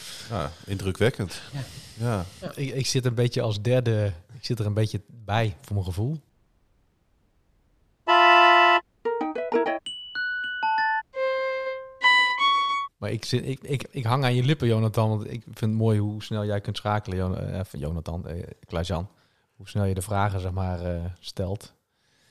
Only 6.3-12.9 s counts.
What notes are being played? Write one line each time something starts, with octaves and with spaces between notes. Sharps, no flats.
F4 E5 A5 B5
A#4
D#4 G5
B4 E5
E4 A#4 A#5
E4 C#5 D#5 G5
F#7
F#6
F#7
A5
A6
C5
B5
C#6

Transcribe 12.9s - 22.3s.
Maar ik, zit, ik, ik, ik hang aan je lippen, Jonathan. Want ik vind het mooi hoe snel jij kunt schakelen, Jon, eh, van Jonathan, eh, Klaas-Jan. Hoe snel je de vragen, zeg maar, eh, stelt.